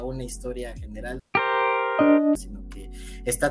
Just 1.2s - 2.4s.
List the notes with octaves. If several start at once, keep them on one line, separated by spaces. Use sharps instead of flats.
G4 A#4 C5
D4 D#5